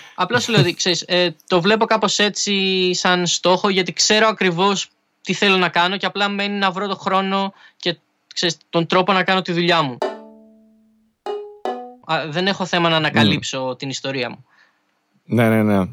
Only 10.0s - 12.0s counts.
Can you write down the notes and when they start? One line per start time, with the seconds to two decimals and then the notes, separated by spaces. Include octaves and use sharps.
10.02 A3 D4
11.26 G#4
11.65 B3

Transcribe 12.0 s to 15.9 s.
Α, δεν έχω θέμα να ανακαλύψω την ιστορία μου. Ναι, ναι, ναι.